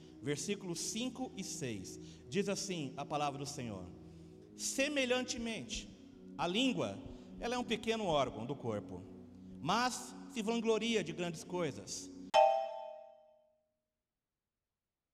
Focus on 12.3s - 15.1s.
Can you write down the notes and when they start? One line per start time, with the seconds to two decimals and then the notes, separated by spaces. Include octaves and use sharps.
12.34 D#5 E5 G5 A5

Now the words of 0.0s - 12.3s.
versículos 5 e 6, diz assim a palavra do Senhor: Semelhantemente, a língua, ela é um pequeno órgão do corpo, mas se vangloria de grandes coisas.